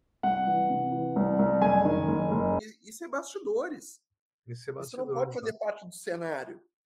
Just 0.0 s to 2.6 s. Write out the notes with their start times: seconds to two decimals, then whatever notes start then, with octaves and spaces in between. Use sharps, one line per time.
0.23 C2 F#5
0.47 E3
0.70 C3
0.92 E3
1.16 C2
1.39 C2
1.61 F#1 G#5
1.85 D#3
2.08 F#1
2.31 F#1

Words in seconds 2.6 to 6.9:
Isso é bastidores. Isso, é bastidores, isso não pode fazer parte do cenário.